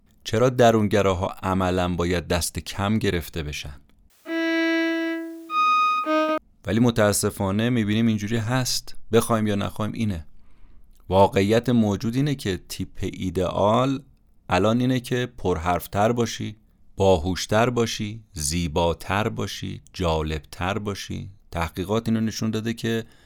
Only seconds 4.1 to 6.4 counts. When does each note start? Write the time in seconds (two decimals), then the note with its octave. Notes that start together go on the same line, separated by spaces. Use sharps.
4.28 E4
5.51 D#6
6.06 D#4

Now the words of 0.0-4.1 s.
چرا درونگراها عملا باید دست کم گرفته بشن؟